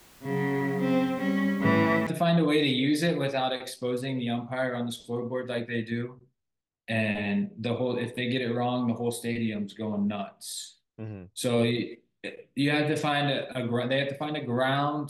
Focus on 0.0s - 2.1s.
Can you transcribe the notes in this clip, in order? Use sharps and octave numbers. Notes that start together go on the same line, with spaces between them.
C#3 F#3
C4
G3 C#4
A2 E3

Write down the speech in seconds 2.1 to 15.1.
to find a way to use it without exposing the umpire on the scoreboard like they do. And the whole, if they get it wrong, the whole stadium's going nuts. Mhm. So you, you have to find a, a they have to find a ground